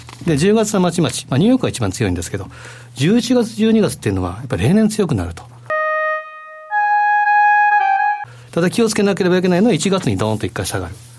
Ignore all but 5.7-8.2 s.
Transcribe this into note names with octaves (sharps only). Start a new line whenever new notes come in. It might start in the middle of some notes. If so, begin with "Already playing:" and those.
Already playing: D#5
G#5
G#5
G#5
G5
G#5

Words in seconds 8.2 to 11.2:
ただ気をつけなければいけないのは、1月にどーんと1回下がる。